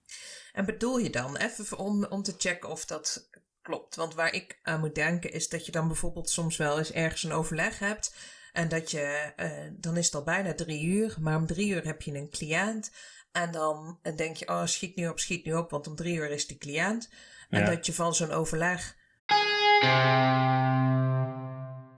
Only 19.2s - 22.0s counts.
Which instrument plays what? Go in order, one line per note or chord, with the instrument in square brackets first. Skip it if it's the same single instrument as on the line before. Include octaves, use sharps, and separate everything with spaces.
[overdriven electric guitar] G#4
C3